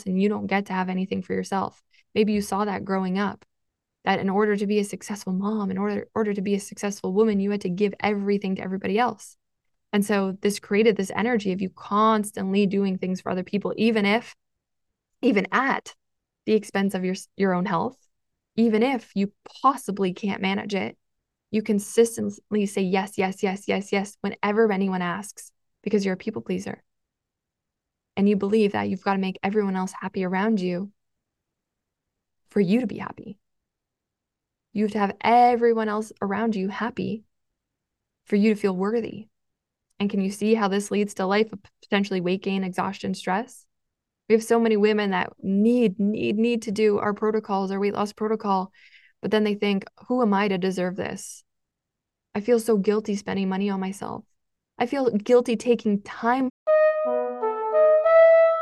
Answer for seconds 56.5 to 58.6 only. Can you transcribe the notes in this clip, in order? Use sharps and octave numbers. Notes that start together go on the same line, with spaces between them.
D#5
B3
A4
D#5
E5